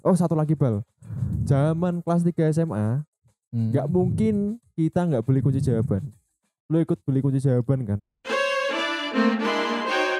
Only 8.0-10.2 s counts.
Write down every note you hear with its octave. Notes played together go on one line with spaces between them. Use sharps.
C5 C#5
D4 E4 D5
A3 A#3 C4
G#3 A#3 D4 E4 C6
D#4 F#4 C5 C#5 G5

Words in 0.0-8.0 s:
Oh satu lagi bal. Zaman kelas 3 SMA hmm. nggak mungkin kita nggak beli kunci jawaban. Lo ikut beli kunci jawaban kan?